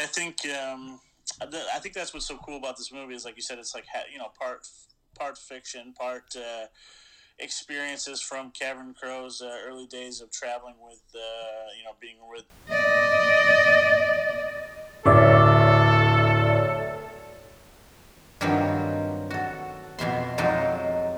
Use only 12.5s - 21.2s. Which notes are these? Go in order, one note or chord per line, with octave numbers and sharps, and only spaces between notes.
D5 D#5
D1 A4 C#5 D5 E5
G2 D#3 F3 F#3 C4
F#4 A4
F2 B2 E5 C6
F2 F#3 G#3 D#4 A4 F5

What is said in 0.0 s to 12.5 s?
I think um, I think that's what's so cool about this movie is like you said, it's like you know part part fiction, part uh, experiences from Cameron Crowe's uh, early days of traveling with, uh, you know, being with